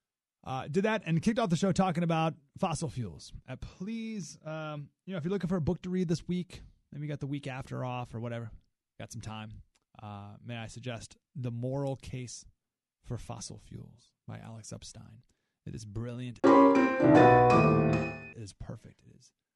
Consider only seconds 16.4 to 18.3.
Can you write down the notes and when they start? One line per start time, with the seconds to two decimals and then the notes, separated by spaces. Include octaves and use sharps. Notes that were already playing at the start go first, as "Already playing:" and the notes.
16.44 C#4 G4 A#4 B5 C6
16.75 C4 D7
17.00 C2 D#3 D4
17.14 B1 F#4 B4 A6 D#7
17.50 D#1 A2 D6 D#7
17.93 D#7